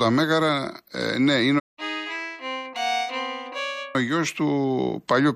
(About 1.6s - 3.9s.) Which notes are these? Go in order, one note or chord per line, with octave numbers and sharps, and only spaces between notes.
D#4 G#4
E4
C4
A#3 F#5
B3 C4
C#5 D5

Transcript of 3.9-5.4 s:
ο γιος του παλιού